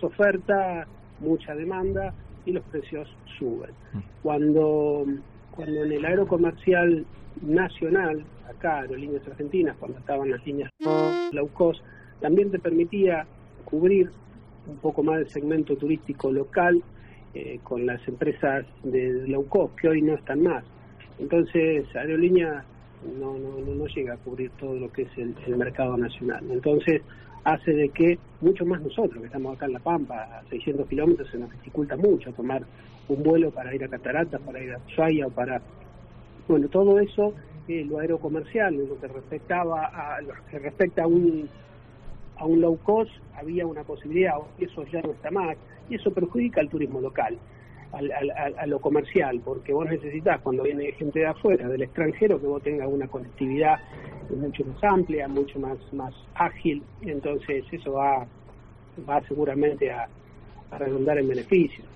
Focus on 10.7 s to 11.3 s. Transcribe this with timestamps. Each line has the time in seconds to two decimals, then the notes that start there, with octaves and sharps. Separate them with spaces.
10.80 D#4
10.86 D#3 F4